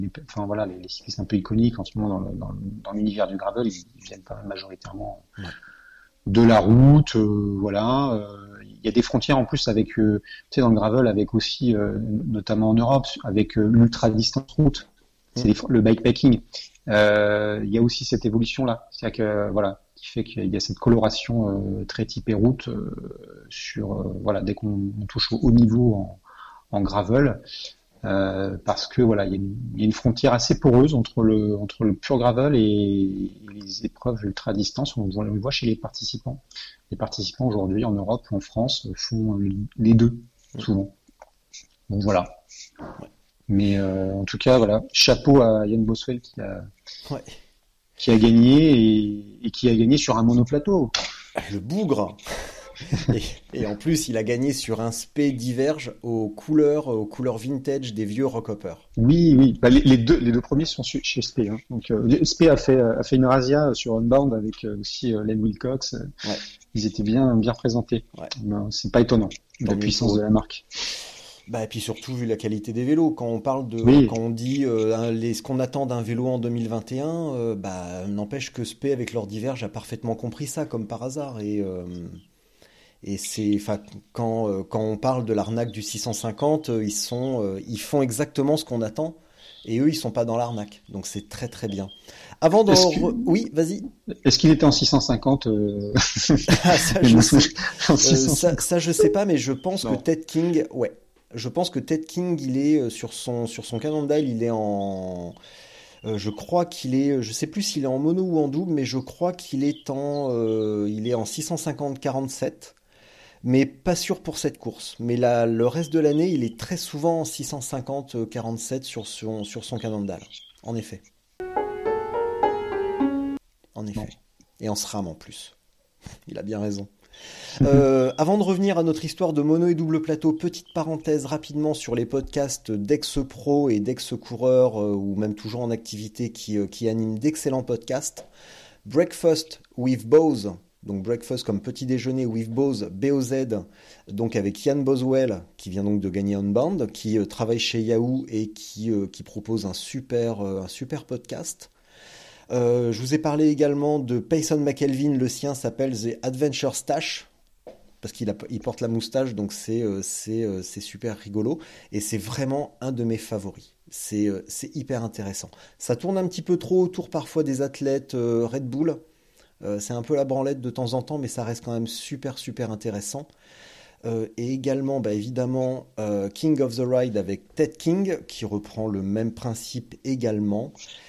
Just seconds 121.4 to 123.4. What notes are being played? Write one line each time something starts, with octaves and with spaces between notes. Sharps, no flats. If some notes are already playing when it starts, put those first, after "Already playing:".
Already playing: F#4
G#4
A4
A#4
G#4
G4
C#4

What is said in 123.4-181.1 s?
En effet. Et en SRAM en plus. Il a bien raison. Euh, avant de revenir à notre histoire de mono et double plateau, petite parenthèse rapidement sur les podcasts d'ex-pro et d'ex-coureurs euh, ou même toujours en activité qui, euh, qui animent d'excellents podcasts. Breakfast with Bose, donc breakfast comme petit déjeuner with Bose, BOZ, donc avec Yann Boswell, qui vient donc de gagner Unbound, qui euh, travaille chez Yahoo et qui, euh, qui propose un super, euh, un super podcast. je vous ai parlé également de Payson McElvin, le sien s'appelle The Adventure Stash, parce qu'il il porte la moustache, donc c'est super rigolo et c'est vraiment un de mes favoris. C'est hyper intéressant. Ça tourne un petit peu trop autour parfois des athlètes Red Bull. Euh, c'est un peu la branlette de temps en temps, mais ça reste quand même super super intéressant. Euh, et également, bah, évidemment, euh, King of the Ride avec Ted King, qui reprend le même principe également.